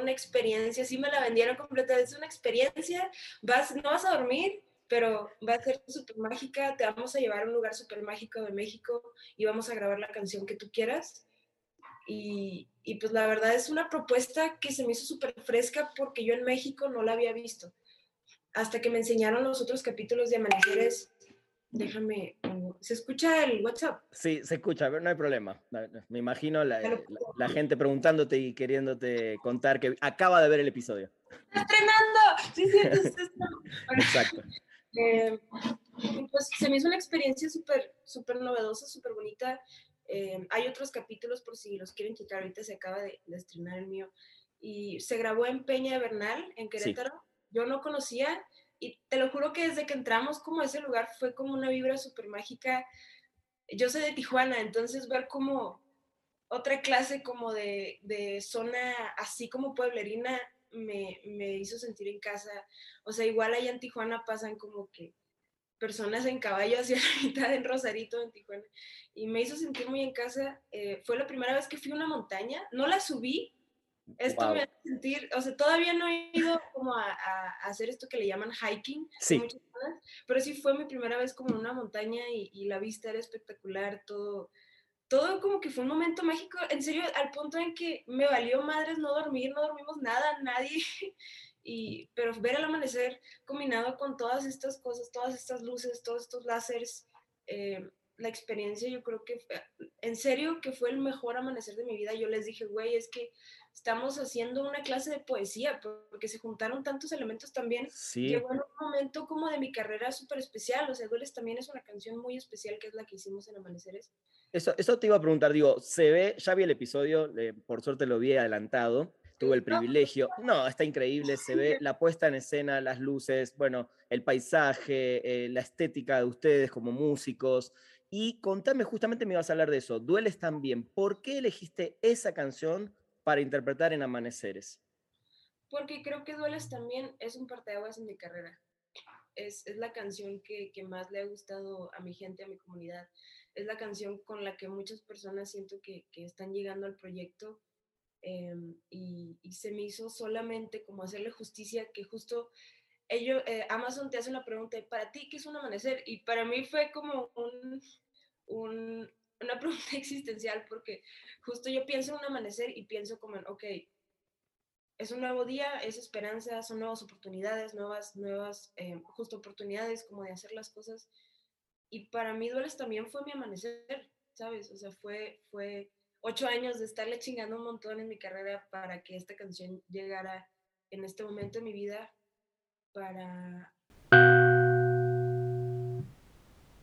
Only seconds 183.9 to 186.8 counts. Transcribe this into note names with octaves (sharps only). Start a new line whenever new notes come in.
B2 F#4 F5 F#6 G6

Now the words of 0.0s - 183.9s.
una experiencia, así me la vendieron completa, es una experiencia, vas, no vas a dormir, pero va a ser súper mágica, te vamos a llevar a un lugar súper mágico de México y vamos a grabar la canción que tú quieras. Y, y pues la verdad es una propuesta que se me hizo súper fresca porque yo en México no la había visto. Hasta que me enseñaron los otros capítulos de Amaneceres, déjame ¿Se escucha el WhatsApp? Sí, se escucha, pero no hay problema. Me imagino la, gente preguntándote y queriéndote contar que acaba de ver el episodio. ¡Estrenando! Sí, sí, Exacto. Eh, pues se me hizo una experiencia súper, súper novedosa, súper bonita. Eh, hay otros capítulos por si los quieren checar, ahorita se acaba de, estrenar el mío. Y se grabó en Peña Bernal, en Querétaro. Yo no conocía, y te lo juro que desde que entramos como a ese lugar fue como una vibra súper mágica. Yo soy de Tijuana, entonces ver como otra clase como de, de zona así como pueblerina me, me, hizo sentir en casa. O sea, igual allá en Tijuana pasan como que personas en caballo hacia la mitad en Rosarito, en Tijuana, y me hizo sentir muy en casa. Eh, fue la primera vez que fui a una montaña, no la subí, esto me hace sentir, o sea, todavía no he ido como a, hacer esto que le llaman hiking, sí. pero sí fue mi primera vez como en una montaña y, la vista era espectacular, todo, todo como que fue un momento mágico, en serio, al punto en que me valió madres no dormir, no dormimos nada, nadie, y, pero ver el amanecer combinado con todas estas cosas, todas estas luces, todos estos láseres, eh, la experiencia, yo creo que, en serio, que fue el mejor amanecer de mi vida. Yo les dije, güey, es que estamos haciendo una clase de poesía, porque se juntaron tantos elementos también. Sí. Llegó en un momento como de mi carrera súper especial. O sea, Dueles también es una canción muy especial, que es la que hicimos en Amaneceres. Eso, eso te iba a preguntar, digo, se ve, ya vi el episodio, por suerte lo vi adelantado tuve el privilegio. No, está increíble, se ve la puesta en escena, las luces, bueno, el paisaje, eh, la estética de ustedes como músicos. Y contame, justamente me ibas a hablar de eso, Dueles también. ¿Por qué elegiste esa canción para interpretar en Amaneceres? Porque creo que Dueles también es un parteaguas en mi carrera. Es, es la canción que, que, más le ha gustado a mi gente, a mi comunidad. Es la canción con la que muchas personas siento que, que están llegando al proyecto. Em, y, y, se me hizo solamente como hacerle justicia que justo ellos, eh, Amazon te hace una pregunta, ¿para ti qué es un amanecer? Y para mí fue como un, un, una pregunta existencial porque justo yo pienso en un amanecer y pienso como en, ok, es un nuevo día, es esperanza, son nuevas oportunidades, nuevas, nuevas, eh, justo oportunidades como de hacer las cosas. Y para mí Dueles también fue mi amanecer, ¿sabes? O sea, fue, fue ocho años de estarle chingando un montón en mi carrera para que esta canción llegara en este momento de mi vida para